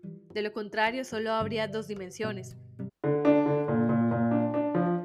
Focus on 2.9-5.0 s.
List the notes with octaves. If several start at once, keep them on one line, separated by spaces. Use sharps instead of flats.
D3
D4
D3
A#2
A#2
A#2
D4
D4
F3